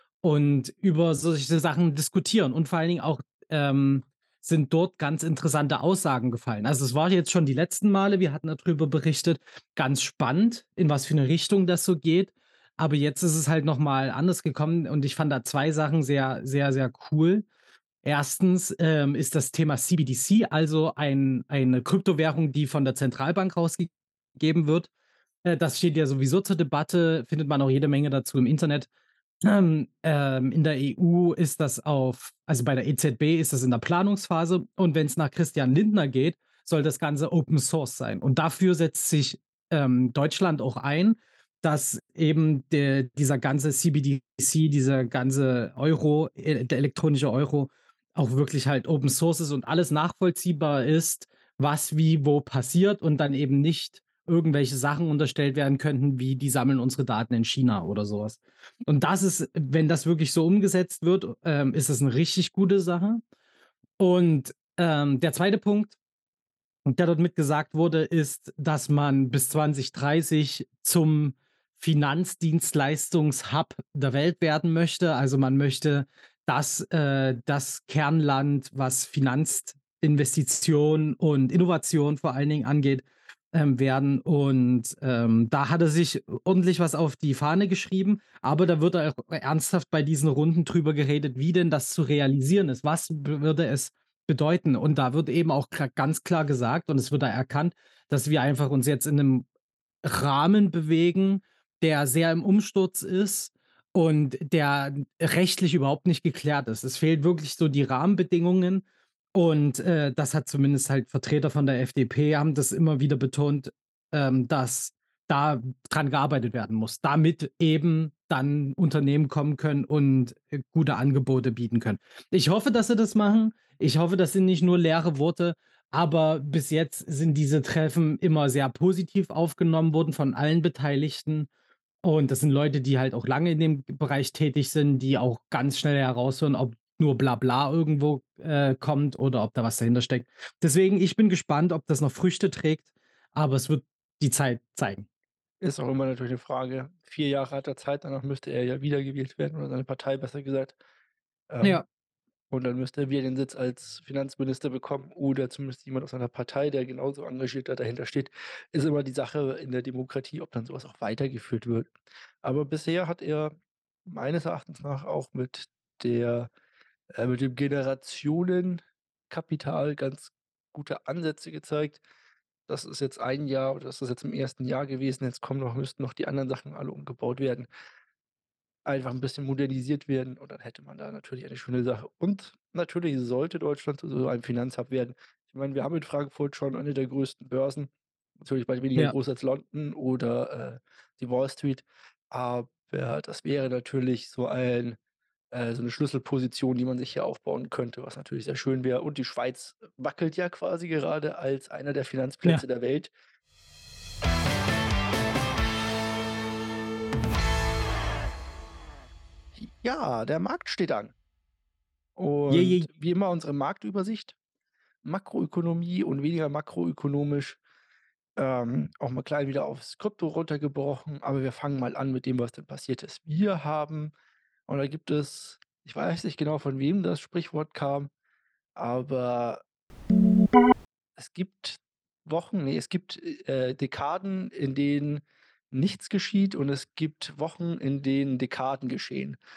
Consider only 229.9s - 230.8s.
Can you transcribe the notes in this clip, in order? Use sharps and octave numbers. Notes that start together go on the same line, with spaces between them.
F#3 A3
B3 G#4 F#5 B5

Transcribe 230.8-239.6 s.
es gibt Wochen ne, es gibt, äh, Dekaden, in denen nichts geschieht und es gibt Wochen, in denen Dekaden geschehen.